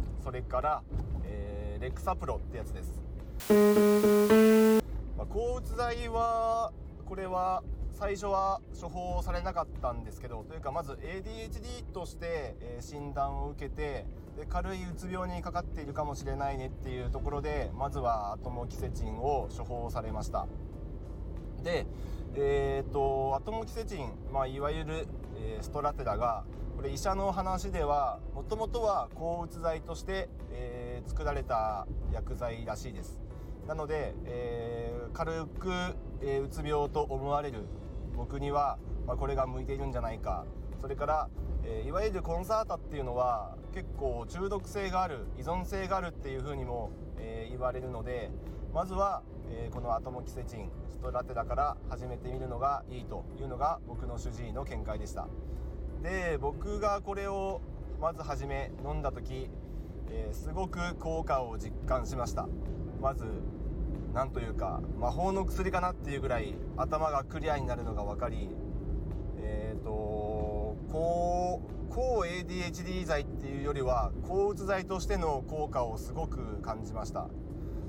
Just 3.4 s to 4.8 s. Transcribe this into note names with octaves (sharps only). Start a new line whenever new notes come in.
G#3
G#3
G#3
A3